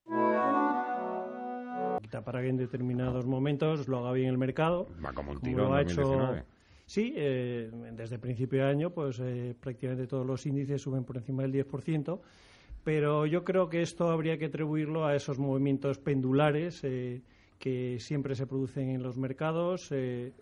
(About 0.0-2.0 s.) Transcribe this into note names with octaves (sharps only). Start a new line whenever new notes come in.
B2 A3 E4
F#4
C#4
D4
B3
B2 F#3 A3
E2 D3 F#3